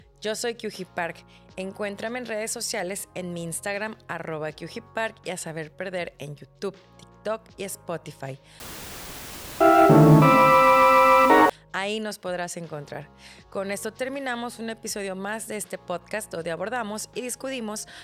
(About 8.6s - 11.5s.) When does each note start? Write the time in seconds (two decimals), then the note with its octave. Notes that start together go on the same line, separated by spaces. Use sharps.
9.61 E4 G4 E5 F5
9.89 D3 D#3 A3 C#4 E4
10.22 C4 B5 D6 E6
11.30 D#4 G#4 A#4 C#5 F#5 A#5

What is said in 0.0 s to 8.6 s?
Yo soy Kyuji Park. Encuéntrame en redes sociales en mi Instagram, arroba Park y a saber perder en YouTube, TikTok y Spotify.